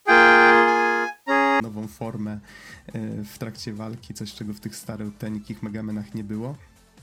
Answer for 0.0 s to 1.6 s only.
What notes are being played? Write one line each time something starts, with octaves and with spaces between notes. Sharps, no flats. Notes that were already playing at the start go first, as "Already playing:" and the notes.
A#3 F4 G#4 G5
G#5
C#4 G#4 A#5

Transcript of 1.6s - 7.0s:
nową formę e, w trakcie walki, coś czego w tych starych, tenkich Megamenach nie było.